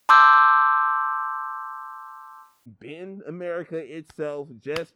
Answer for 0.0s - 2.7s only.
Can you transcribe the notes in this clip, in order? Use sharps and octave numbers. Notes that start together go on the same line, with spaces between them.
A5 C6 D6 E6 G6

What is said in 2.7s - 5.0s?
bend America itself just